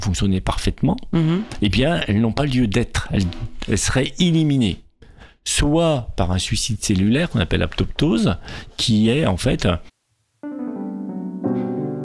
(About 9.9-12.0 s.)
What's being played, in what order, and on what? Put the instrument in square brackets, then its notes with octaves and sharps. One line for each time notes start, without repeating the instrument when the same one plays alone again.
[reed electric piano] D4
C4
B3
A3
G3
F#3
[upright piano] B2 G3 C4 F#4
[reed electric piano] D3